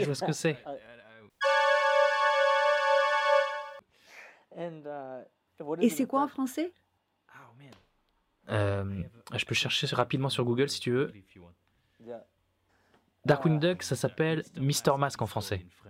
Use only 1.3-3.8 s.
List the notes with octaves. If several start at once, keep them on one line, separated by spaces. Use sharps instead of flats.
C#5 D5 A5 C#6 F#6 G#6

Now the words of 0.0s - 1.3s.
je vois ce que c'est.